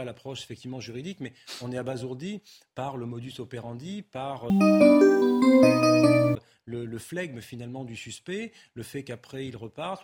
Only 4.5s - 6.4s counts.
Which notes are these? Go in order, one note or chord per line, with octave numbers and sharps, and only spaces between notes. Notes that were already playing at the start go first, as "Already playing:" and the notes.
Already playing: G3
D#4 D#5
B3 D4 D5
G4
B3
C4 C5
B2 D#4 D#5
D#4 D#5
B2 D4 D5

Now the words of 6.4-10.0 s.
euh, le, flegme finalement du suspect, le fait qu'après il reparte,